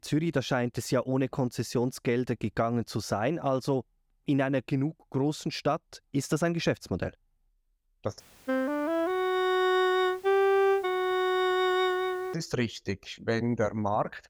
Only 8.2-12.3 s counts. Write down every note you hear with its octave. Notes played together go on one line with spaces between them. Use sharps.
C4
D4
E4
F#4
G4
F#4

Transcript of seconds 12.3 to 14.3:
ist richtig. Wenn der Markt